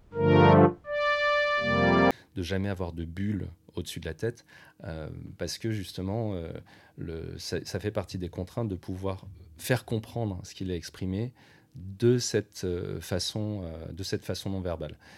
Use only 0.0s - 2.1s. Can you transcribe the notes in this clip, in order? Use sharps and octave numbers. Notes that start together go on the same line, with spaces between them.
G2 D3 F3 A3 A#4
D5
F2 C3 G3 A#3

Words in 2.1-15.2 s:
de jamais avoir de bulle au-dessus de la tête, euh, parce que justement, euh, ça, ça, fait partie des contraintes de pouvoir faire comprendre ce qu'il a exprimé de cette façon, de cette façon non verbale.